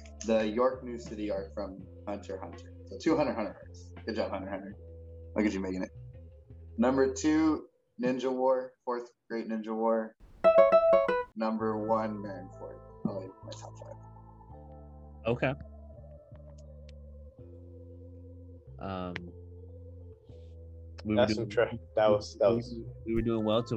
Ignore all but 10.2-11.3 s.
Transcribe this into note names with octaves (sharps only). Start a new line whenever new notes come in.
E5
C#5
E5
C#5
B4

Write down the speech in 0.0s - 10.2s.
The York New City arc from Hunter Hunter. So 200 Hunter arcs. Good job, Hunter Hunter. Look at you making it. Number two, Ninja War, fourth Great Ninja War.